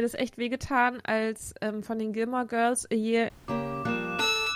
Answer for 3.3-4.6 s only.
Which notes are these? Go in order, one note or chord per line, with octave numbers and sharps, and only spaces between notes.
C#3 A#3 G4 D6
F3 G3 A#3 F#6 E7
A4 A5 E6 F#6